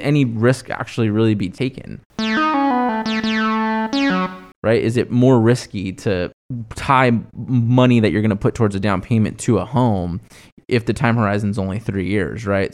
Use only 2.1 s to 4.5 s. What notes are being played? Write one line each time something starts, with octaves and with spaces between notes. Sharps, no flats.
A3
D#4
C#4
B3
A3
A3
A3
C#4
F#3